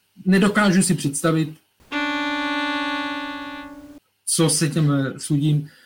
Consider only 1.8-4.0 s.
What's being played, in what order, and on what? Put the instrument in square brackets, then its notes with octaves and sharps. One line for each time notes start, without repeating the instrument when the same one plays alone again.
[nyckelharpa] C#4 D4